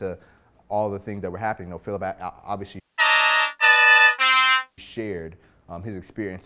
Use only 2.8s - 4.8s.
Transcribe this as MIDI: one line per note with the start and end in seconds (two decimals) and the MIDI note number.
2.99 3.45 62
2.99 3.45 64
2.99 3.45 73
2.99 3.45 75
2.99 3.45 81
2.99 3.45 82
3.61 4.09 71
3.61 4.09 74
3.61 4.09 75
3.61 4.09 81
4.20 4.56 60